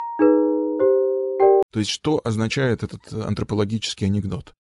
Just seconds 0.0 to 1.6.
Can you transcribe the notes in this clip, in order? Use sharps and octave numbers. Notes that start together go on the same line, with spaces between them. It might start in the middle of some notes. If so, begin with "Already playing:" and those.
Already playing: A#5
D#4 G#4 B4
G4 C5
G4 A#4 D5 G5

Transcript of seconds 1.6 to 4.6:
То есть что означает этот антропологический анекдот?